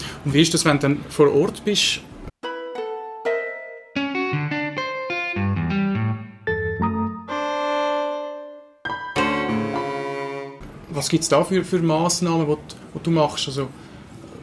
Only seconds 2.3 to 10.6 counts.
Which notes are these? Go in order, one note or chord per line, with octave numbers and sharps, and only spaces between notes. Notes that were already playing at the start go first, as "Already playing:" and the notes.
E4 B4 B5
A4 F#5
A#4 C5 D#5 E5
C#4
F#4
D3
D4
C5
F4
G2
E2
G3
A2
E2 G2 A4 A6
F#2 A3 A#5 D#6
D4 C5
B5 G6
D2 D3 C#4 C5
A2 C#3
F4 B5